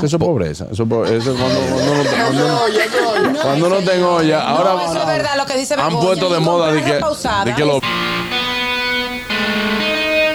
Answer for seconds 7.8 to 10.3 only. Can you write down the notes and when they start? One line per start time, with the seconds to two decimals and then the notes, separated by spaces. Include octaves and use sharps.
7.83 A#2 F3
8.32 B3
9.30 G#3 A3
9.79 D#4
9.95 D#4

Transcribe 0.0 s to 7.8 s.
Eso es pobreza. Eso, eso es cuando, cuando, no- cuando, cuando no tengo ya. Ahora no, eso es verdad, lo que dice han puesto de moda de que, de que lo Exacto.